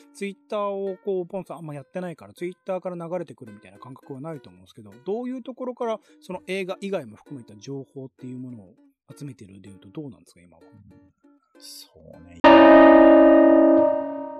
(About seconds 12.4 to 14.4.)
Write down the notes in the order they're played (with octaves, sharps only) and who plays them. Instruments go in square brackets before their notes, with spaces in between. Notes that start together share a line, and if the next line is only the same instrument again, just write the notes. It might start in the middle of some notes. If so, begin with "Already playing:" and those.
[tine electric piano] C#4 E4 D5 D#5 A#5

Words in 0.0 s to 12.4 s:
ツイッターをこう、ポンさんあんまやってないから、ツイッターから流れてくるみたいな感覚はないと思うんですけど、どういうところからその映画以外も含めた情報っていうものを集めてるでいうとどうなんですか、今は。そうね。